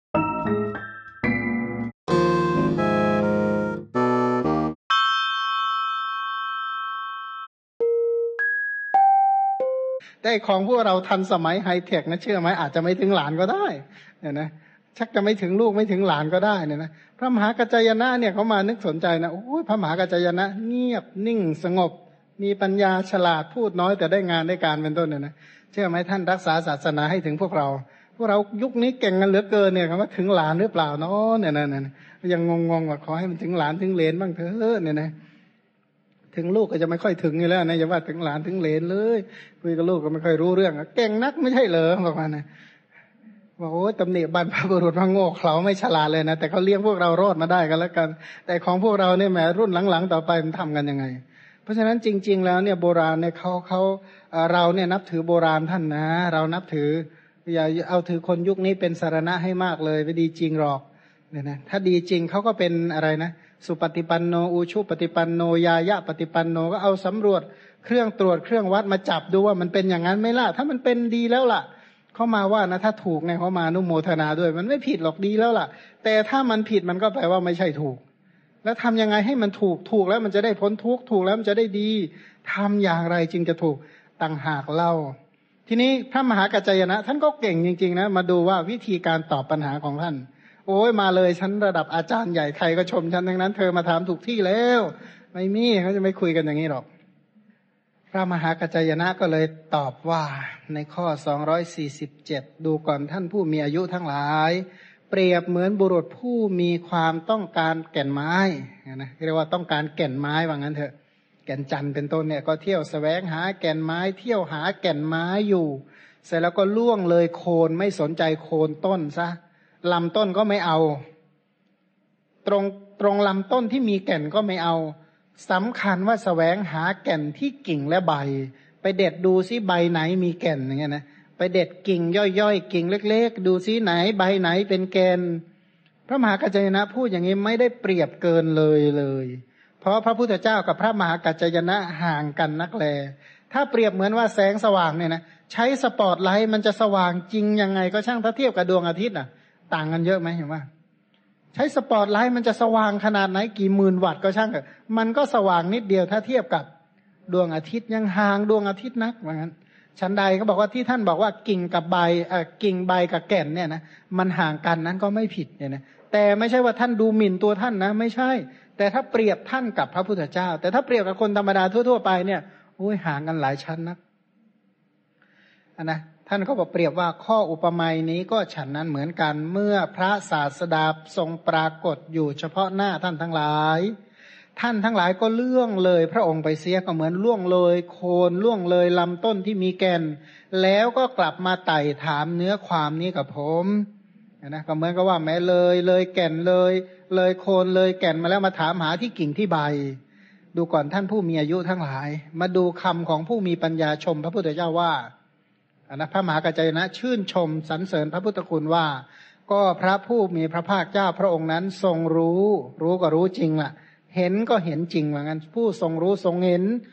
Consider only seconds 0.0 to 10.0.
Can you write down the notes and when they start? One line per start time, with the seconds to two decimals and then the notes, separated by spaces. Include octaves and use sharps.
0.14 A1 D#4 A#5 E6 E7
0.45 A2 G#3 A#6
0.75 G6 A6
1.23 C#2 A#2 B3 B6 C7 D7
2.08 D#2 F3 C5
2.55 G#1
2.78 G#2 E5 G#5
3.22 A#4
3.95 B2 A4 D5
4.44 D#2 A#3 G4
4.90 C#6 E6 G6 G7
7.80 A#4
8.39 G#6
8.94 G5
9.60 C5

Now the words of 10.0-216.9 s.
แต่ของพวกเราทันสมัยไฮเทคนะเชื่อไหมอาจจะไม่ถึงหลานก็ได้เนี่ยนะชักจะไม่ถึงลูกไม่ถึงหลานก็ได้เนี่ยนะพระมหากัจจยนะเนี่ยเขามานึกสนใจนะโอ้ยพระมหากัจจยนะ เงียบนิ่งสงบมีปัญญาฉลาดพูดน้อยแต่ได้งานได้การเป็นต้นเนี่ยนะเชื่อไหมท่านรักษาศาสนาให้ถึงพวกเราพวกเรายุคนี้เก่งกันเหลือเกินเนี่ยคำว่าถึงหลานหรือเปล่าเนาะเนี่ยนะเนี่ยยังงงๆว่าขอให้มันถึงหลานถึงเลนบ้างเถอะเนี่ยนะถึงลูกก็จะไม่ค่อยถึงอยู่แล้วนะอย่าว่าถึงหลานถึงเลนเลยคุยกับลูกก็ไม่ค่อยรู้เรื่องเก่งนักไม่ใช่เหรอบอกมานะบอกโอ้ตำหนิบรรพบุรุษว่าโง่เขาไม่ฉลาดเลยนะแต่เขาเลี้ยงพวกเรารอดมาได้กันแล้วกันแต่ของพวกเราเนี่ยแหมรุ่นหลังๆ ต่อไปมันทำกันยังไงเพราะฉะนั้นจริง ๆ แล้วเนี่ยโบราณเนี่ยเขาเขาเราเนี่ยนับถือโบราณท่านนะ เรานับถืออย่าเอาถือคนยุคนี้เป็นสารณะให้มากเลยไม่ดีจริงหรอกเนี่ยนะถ้าดีจริงเขาก็เป็นอะไรนะสุปฏิปันโนอุชุปฏิปันโนยายะปฏิปันโนก็เอาสำรวจเครื่องตรวจเครื่องวัดมาจับดูว่ามันเป็นอย่างนั้นไหม่ล่ะ ถ้ามันเป็นดีแล้วล่ะเขามาว่านะถ้าถูกเนี่ยเขามานุโมทนาด้วย มันไม่ผิดหรอกดีแล้วล่ะแต่ถ้ามันผิดมันก็แปลว่าไม่ใช่ถูกแล้วทำยังไงให้มันถูกถูกแล้วมันจะได้พ้นทุกถูกแล้วมันจะได้ดีทำอย่างไรจึงจะถูกต่างหากเล่าทีนี้พระมหากัจจยนะ ท่านก็เก่งจริงๆนะมาดูว่าวิธีการตอบปัญหาของท่านโอ้ยมาเลยฉันระดับอาจารย์ใหญ่ใครก็ชมฉันทั้งนั้น เธอมาถามถูกที่แล้วไม่มีเขาจะไม่คุยกันอย่างนี้หรอกพระมหากัจจยนะก็เลยตอบว่าในข้อ 247ดูก่อนท่านผู้มีอายุทั้งหลาย เปรียบเหมือนบุรุษผู้มีความต้องการแก่นไม้นะเรียกว่าต้องการแก่นไม้ว่างั้นเถอะแก่นจันเป็นต้นเนี่ยก็เที่ยวสแสวงหาแก่นไม้เที่ยวหาแก่นไม้อยู่เสร็จแล้วก็ล่วงเลยโคนไม่สนใจโคนต้นซะลำต้นก็ไม่เอาตรงตรงลำต้นที่มีแก่นก็ไม่เอาสำคัญว่าสแสวงหาแก่นที่กิ่งและใบไปเด็ดดูซิใบไหนมีแก่นอย่างเงี้ยนะไปเด็ดกิ่งย่อยๆ กิ่งเล็ก ๆ ดูซิไหนใบไหนเป็นแกนพระมหากัจจยนะพูดอย่างนี้ไม่ได้เปรียบเกินเลยเลยราะพระพุทธเจ้ากับพระมหากัจจายนะห่างกันนักแลถ้าเปรียบเหมือนว่าแสงสว่างเนี่ยนะใช้สปอตไลท์มันจะสว่างจริงยังไงก็ช่างถ้าเทียบกับดวงอาทิตย์อะต่างกันเยอะไหมเห็นว่าใช้สปอตไลท์มันจะสว่างขนาดไหนกี่หมื่นวัตต์ก็ช่างเถอะมันก็สว่างนิดเดียวถ้าเทียบกับดวงอาทิตย์ยังห่างดวงอาทิตย์นักเหมือนกันฉันใดเขาบอกว่าที่ท่านบอกว่ากิ่งกับใบเอ่อกิ่งใบกับแก่นเนี่ยนะมันห่างกันนั้นก็ไม่ผิดเนี่ยนะแต่ไม่ใช่ว่าท่านดูหมิ่นตัวท่านนะ ไม่ใช่แต่ถ้าเปรียบท่านกับพระพุทธเจ้า แต่ถ้าเปรียบกับคนธรรมดาทั่ว ๆ ไปเนี่ยโอ้ยห่างกันหลายชั้นนักนนะท่านก็บอกเปรียบว่าข้ออุปมานี้ก็ฉันนั้นเหมือนกันเมื่อพระศาสดาทรงปรากฏอยู่เฉพาะหน้าท่านทั้งหลายท่านทั้งหลายก็เลื่องเลย พระองค์ไปเสียก็เหมือนล่วงเลย โคนล่วงเลยลำต้นที่มีแก่นแล้วก็กลับมาไต่ถามเนื้อความนี้กับผมนะก็เหมือนกับว่าแม้เลยเลยแก่นเลยเลยโคนเลยแก่นมาแล้วมาถามหาที่กิ่งที่ใบดูก่อนท่านผู้มีอายุทั้งหลายมาดูคำของผู้มีปัญญาชม พระพุทธเจ้าว่าอันนะพระมหากัจจยนะ ชื่นชมสรรเสริญพระพุทธคุณว่าก็พระผู้มีพระภาคเจ้าพระองค์นั้นทรงรู้รู้ก็รู้จริงละ่ะเห็นก็เห็นจริงเหมือนกันผู้ทรงรู้ทรงเห็น